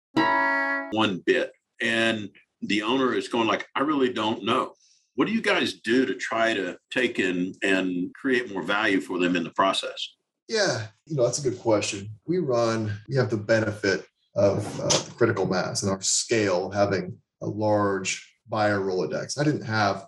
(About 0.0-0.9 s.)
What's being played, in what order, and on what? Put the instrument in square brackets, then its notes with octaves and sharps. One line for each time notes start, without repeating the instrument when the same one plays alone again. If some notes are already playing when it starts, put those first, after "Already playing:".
[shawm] C#4 [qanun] E4 A#5 B5